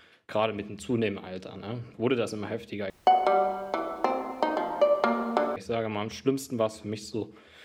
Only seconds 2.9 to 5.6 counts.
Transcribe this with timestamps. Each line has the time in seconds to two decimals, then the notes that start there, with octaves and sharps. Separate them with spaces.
3.07 F#5
3.27 G3
3.74 E3
4.04 C4
4.42 D#4
4.57 F3
4.81 D5
5.04 A#3
5.37 D3